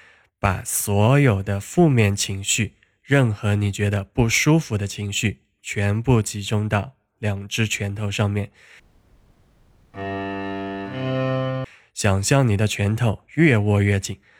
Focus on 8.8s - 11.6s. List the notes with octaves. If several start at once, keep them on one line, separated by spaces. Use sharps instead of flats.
G2
C3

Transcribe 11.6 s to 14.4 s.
想象你的拳头越握越紧，